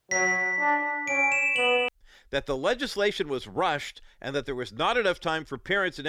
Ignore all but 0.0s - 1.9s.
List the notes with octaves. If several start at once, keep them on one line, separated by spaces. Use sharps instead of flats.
F#3 B6
D4
C#4 D7
E7
B3 F#7